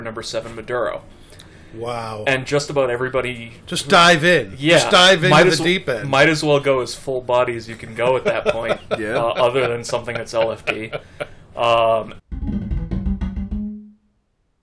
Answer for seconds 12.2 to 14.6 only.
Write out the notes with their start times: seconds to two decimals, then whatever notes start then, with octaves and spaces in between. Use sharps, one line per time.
12.32 C4
12.42 C#4
12.47 G#3
12.52 G3
12.61 F#3
12.71 D#3
12.77 E3
12.91 F#3
13.06 G3
13.21 F#3
13.36 G3
13.51 G#3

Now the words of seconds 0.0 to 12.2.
Number Seven Maduro, wow. and just about everybody just dive in. yeah, Just dive into might the as, deep end. Might as well go as full body as you can go at that point. Yeah. uh, other than something that's LFD. Um,